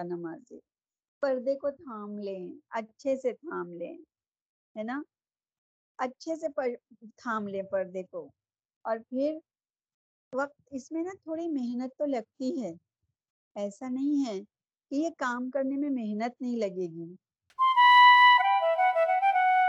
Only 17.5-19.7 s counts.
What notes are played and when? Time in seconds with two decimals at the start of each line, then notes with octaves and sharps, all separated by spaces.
17.59 C6
17.76 B5
18.39 F#5
18.43 G5
18.61 E5
18.77 F#5
18.94 E5
19.07 F#5
19.21 G5
19.34 F#5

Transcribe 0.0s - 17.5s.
نمازیں، پردے کو تھام لیں، اچھے سے تھام لیں، ہے نا؟ اچھے سے تھام لیں پردے کو۔ اور پھر وقت، اس میں نا تھوڑی محنت تو لگتی ہے۔ ایسا نہیں ہے کہ یہ کام کرنے میں محنت نہیں لگے گی،